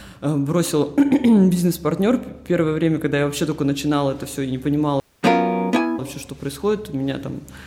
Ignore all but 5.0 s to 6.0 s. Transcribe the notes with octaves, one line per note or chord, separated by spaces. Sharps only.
F#2 B3 C#4 F4 A#4
B3 E4 G#5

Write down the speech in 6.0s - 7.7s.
вообще, что происходит, меня там